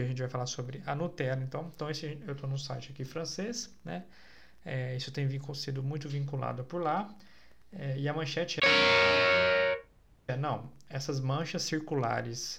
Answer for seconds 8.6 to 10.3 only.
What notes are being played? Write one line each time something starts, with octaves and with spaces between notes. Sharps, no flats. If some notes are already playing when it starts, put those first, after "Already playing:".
A#4 C#5